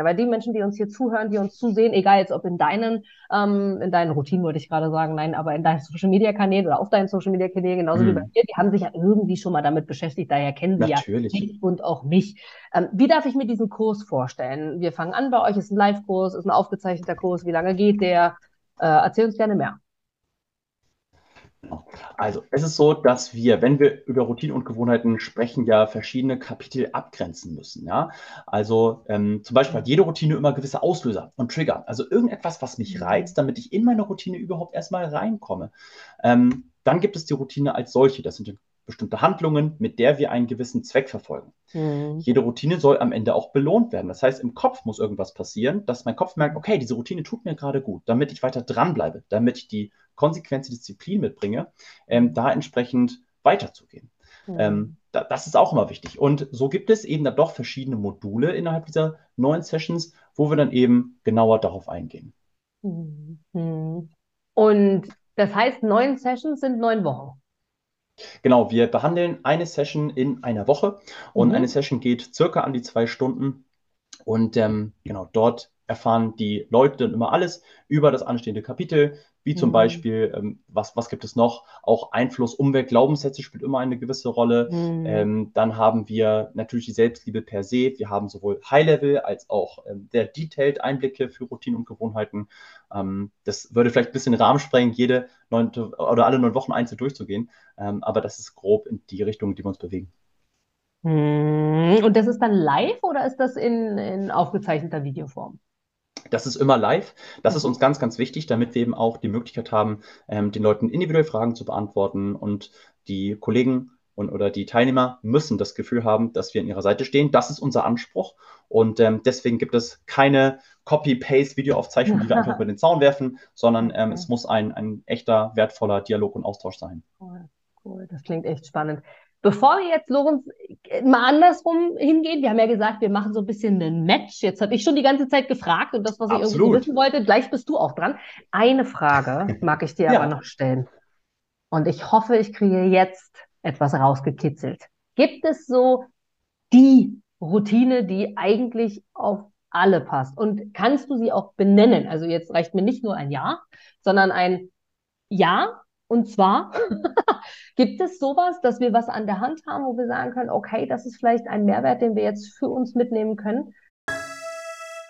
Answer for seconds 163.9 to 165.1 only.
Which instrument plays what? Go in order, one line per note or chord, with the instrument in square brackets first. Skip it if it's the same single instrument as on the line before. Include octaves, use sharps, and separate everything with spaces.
[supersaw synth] E5 [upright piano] G#6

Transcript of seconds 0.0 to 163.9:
Weil die Menschen, die uns hier zuhören, die uns zusehen, egal jetzt ob in deinen, ähm, in deinen Routinen wollte ich gerade sagen, nein, aber in deinen Social Media Kanälen oder auf deinen Social Media Kanälen, genauso mm. wie mhm. bei mir, die haben sich ja irgendwie schon mal damit beschäftigt, daher kennen sie Natürlich. ja dich und auch mich. Ähm, wie darf ich mir diesen Kurs vorstellen? Wir fangen an bei euch, ist ein Live-Kurs, ist ein aufgezeichneter Kurs, wie lange geht der? Äh, erzähl uns gerne mehr. Also, es ist so, dass wir, wenn wir über Routine und Gewohnheiten sprechen, ja verschiedene Kapitel abgrenzen müssen. Ja, also ähm, zum Beispiel hat jede Routine immer gewisse Auslöser und Trigger. Also irgendetwas, was mich mhm. reizt, damit ich in meine Routine überhaupt erstmal reinkomme. Ähm, dann gibt es die Routine als solche. Das sind bestimmte Handlungen, mit der wir einen gewissen Zweck verfolgen. Mhm. Jede Routine soll am Ende auch belohnt werden. Das heißt, im Kopf muss irgendwas passieren, dass mein Kopf merkt, okay, diese Routine tut mir gerade gut, damit ich weiter dranbleibe, damit ich die konsequente Disziplin mitbringe, ähm, da entsprechend weiterzugehen. Mhm. Ähm, da, das ist auch immer wichtig. Und so gibt es eben dann doch verschiedene Module innerhalb dieser neuen Sessions, wo wir dann eben genauer darauf eingehen. Mhm. Und das heißt, neun Sessions sind neun Wochen. Genau, wir behandeln eine Session in einer Woche und mhm. eine Session geht circa an die zwei Stunden. Und ähm, genau, dort erfahren die Leute dann immer alles über das anstehende Kapitel, wie zum mhm. Beispiel, ähm, was, was gibt es noch? Auch Einfluss, Umwelt, Glaubenssätze spielt immer eine gewisse Rolle. Mhm. Ähm, dann haben wir natürlich die Selbstliebe per se. Wir haben sowohl High-Level als auch ähm, sehr detailed Einblicke für Routinen und Gewohnheiten. Ähm, das würde vielleicht ein bisschen Rahmen sprengen, jede neunte oder alle neun Wochen einzeln durchzugehen. Ähm, aber das ist grob in die Richtung, in die wir uns bewegen. Mhm. Und das ist dann live oder ist das in, in aufgezeichneter Videoform? Das ist immer live. Das ist uns ganz, ganz wichtig, damit wir eben auch die Möglichkeit haben, ähm, den Leuten individuell Fragen zu beantworten und die Kollegen und oder die Teilnehmer müssen das Gefühl haben, dass wir an ihrer Seite stehen. Das ist unser Anspruch und ähm, deswegen gibt es keine Copy-Paste-Videoaufzeichnung, die wir einfach über den Zaun werfen, sondern ähm, es muss ein, ein echter, wertvoller Dialog und Austausch sein. Cool, cool. Das klingt echt spannend. Bevor wir jetzt, Lorenz, mal andersrum hingehen, wir haben ja gesagt, wir machen so ein bisschen ein Match. Jetzt habe ich schon die ganze Zeit gefragt und das, was Absolut. ich irgendwie wissen wollte, gleich bist du auch dran. Eine Frage mag ich dir ja. aber noch stellen. Und ich hoffe, ich kriege jetzt etwas rausgekitzelt. Gibt es so die Routine, die eigentlich auf alle passt? Und kannst du sie auch benennen? Also jetzt reicht mir nicht nur ein Ja, sondern ein Ja, und zwar gibt es sowas, dass wir was an der Hand haben, wo wir sagen können, okay, das ist vielleicht ein Mehrwert, den wir jetzt für uns mitnehmen können,